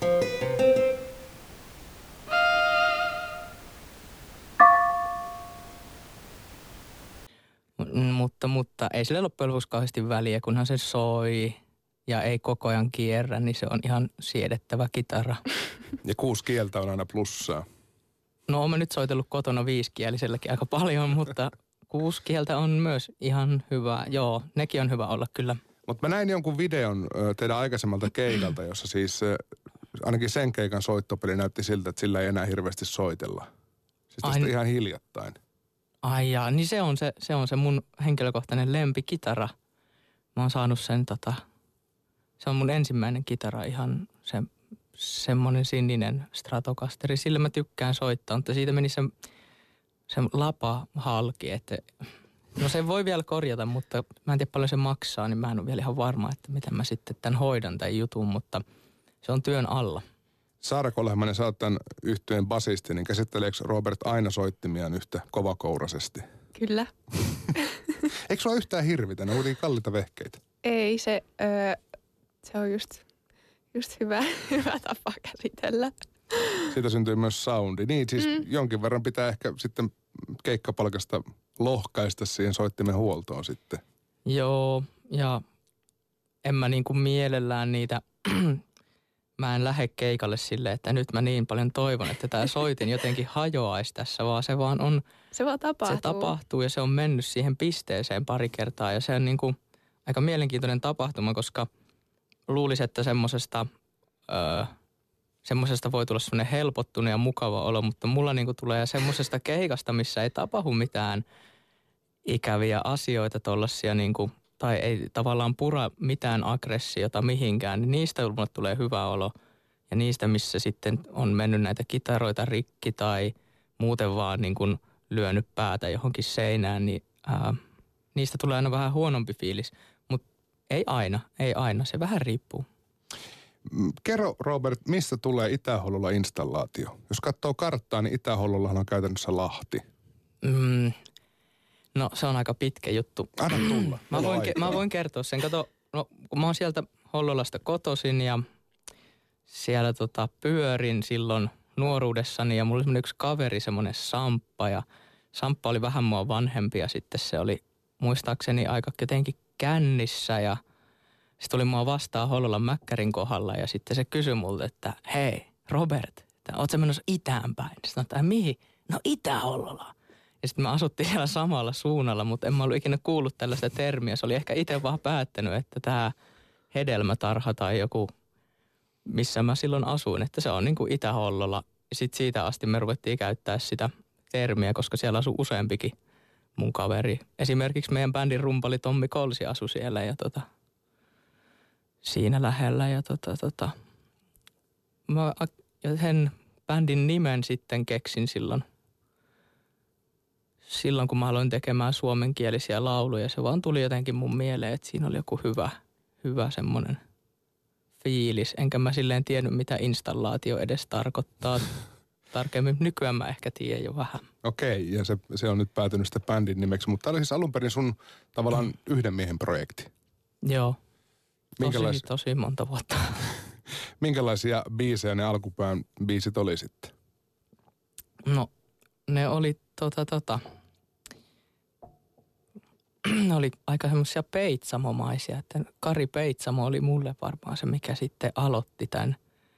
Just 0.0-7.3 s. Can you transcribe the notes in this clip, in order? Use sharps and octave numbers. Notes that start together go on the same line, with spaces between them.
F3
B4
C3
C4
C4
D#5 F5
F5 C#6 D6 A6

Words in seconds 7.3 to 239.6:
M- mutta, mutta ei sille loppujen lopuksi kauheasti väliä, kunhan se soi ja ei koko ajan kierrä, niin se on ihan siedettävä kitara. Ja kuusi kieltä on aina plussaa. No oon mä nyt soitellut kotona viisikieliselläkin aika paljon, mutta kuusi kieltä on myös ihan hyvä. Joo, nekin on hyvä olla kyllä. Mutta mä näin jonkun videon teidän aikaisemmalta keikalta, jossa siis ainakin sen keikan soittopeli näytti siltä, että sillä ei enää hirveästi soitella. Siis tästä Ai, ihan hiljattain. Ai jaa, niin se on se, se on se mun henkilökohtainen lempikitara. Mä oon saanut sen tota, se on mun ensimmäinen kitara ihan se, semmonen sininen Stratocasteri. Sillä mä tykkään soittaa, mutta siitä meni se, se lapa halki, että No se voi vielä korjata, mutta mä en tiedä paljon se maksaa, niin mä en ole vielä ihan varma, että miten mä sitten tämän hoidan tämän jutun, mutta se on työn alla. Saara Kolehmanen, sä oot tämän yhtyeen basisti, niin käsitteleekö Robert aina soittimiaan yhtä kovakourasesti? Kyllä. Eikö se ole yhtään hirvitä? Ne on kallita vehkeitä. Ei, se, öö, se on just, just hyvä, hyvä tapa käsitellä. Siitä syntyy myös soundi. Niin, siis mm. jonkin verran pitää ehkä sitten keikkapalkasta lohkaista siihen soittimen huoltoon sitten. Joo, ja en mä niin kuin mielellään niitä, mä en lähde keikalle sille, että nyt mä niin paljon toivon, että tämä soitin jotenkin hajoaisi tässä, vaan se vaan on... Se vaan tapahtuu. Se tapahtuu ja se on mennyt siihen pisteeseen pari kertaa ja se on niin kuin aika mielenkiintoinen tapahtuma, koska luulisi, että semmoisesta... Öö, semmoisesta voi tulla semmoinen helpottunut ja mukava olo, mutta mulla niinku tulee semmoisesta keikasta, missä ei tapahdu mitään ikäviä asioita tollasia niinku, tai ei tavallaan pura mitään aggressiota mihinkään, niin niistä mulle tulee hyvä olo. Ja niistä, missä sitten on mennyt näitä kitaroita rikki tai muuten vaan niin kuin lyönyt päätä johonkin seinään, niin ää, niistä tulee aina vähän huonompi fiilis. Mutta ei aina, ei aina, se vähän riippuu. Kerro Robert, mistä tulee Itä-Hollola installaatio? Jos katsoo karttaa, niin Itä-Hollollahan on käytännössä Lahti. Mm, no se on aika pitkä juttu. Anna tulla. mä, voin, ke- mä voin kertoa sen. Kato, no, kun mä oon sieltä Hollolasta kotoisin ja siellä tota, pyörin silloin nuoruudessani ja mulla oli yksi kaveri, semmoinen Samppa ja Samppa oli vähän mua vanhempi ja sitten se oli muistaakseni aika jotenkin kännissä ja– se tuli mua vastaan Hollolan Mäkkärin kohdalla ja sitten se kysyi multa, että hei Robert, oot sä menossa itään päin? Sitten että mihin? No Itä-Hollolaan. Ja sitten me asuttiin siellä samalla suunnalla, mutta en mä ollut ikinä kuullut tällaista termiä. Se oli ehkä itse vaan päättänyt, että tämä hedelmätarha tai joku, missä mä silloin asuin, että se on niin kuin Itä-Hollola. Sitten siitä asti me ruvettiin käyttää sitä termiä, koska siellä asuu useampikin mun kaveri. Esimerkiksi meidän bändin rumpali Tommi Kolsi asui siellä ja tota, siinä lähellä. Ja tota, tota, mä sen bändin nimen sitten keksin silloin, silloin, kun mä aloin tekemään suomenkielisiä lauluja. Se vaan tuli jotenkin mun mieleen, että siinä oli joku hyvä, hyvä semmoinen fiilis. Enkä mä silleen tiennyt, mitä installaatio edes tarkoittaa tarkemmin. Nykyään mä ehkä tiedän jo vähän. Okei, ja se, se on nyt päätynyt sitten bändin nimeksi, mutta tämä oli siis alun perin sun tavallaan mm. yhden miehen projekti. Joo, Minkälais... Tosi, tosi monta vuotta. Minkälaisia biisejä ne alkupään biisit oli sitten? No, ne oli tota tota... oli aika semmoisia peitsamomaisia, että Kari Peitsamo oli mulle varmaan se, mikä sitten aloitti tämän